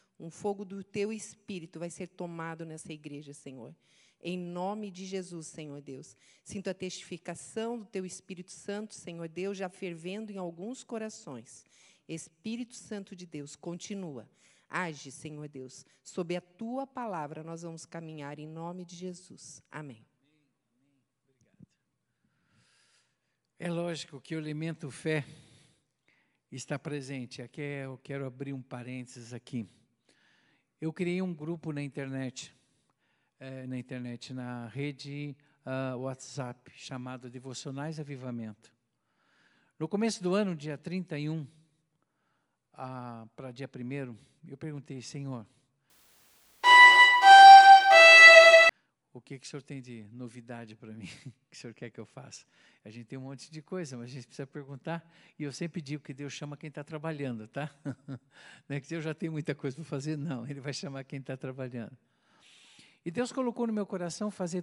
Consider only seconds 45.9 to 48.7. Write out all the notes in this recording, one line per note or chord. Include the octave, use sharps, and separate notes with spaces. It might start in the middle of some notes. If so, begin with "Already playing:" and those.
B5
G5
E5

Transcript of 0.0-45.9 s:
um fogo do teu Espírito vai ser tomado nessa igreja, Senhor. Em nome de Jesus, Senhor Deus. Sinto a testificação do Teu Espírito Santo, Senhor Deus, já fervendo em alguns corações. Espírito Santo de Deus, continua. Age, Senhor Deus. Sob a Tua palavra, nós vamos caminhar em nome de Jesus. Amém. É lógico que o elemento fé está presente. Aqui é, eu quero abrir um parênteses aqui. Eu criei um grupo na internet é, na internet, na rede uh, WhatsApp, chamado Devocionais Avivamento. No começo do ano, dia 31, uh, para dia 1, eu perguntei, Senhor,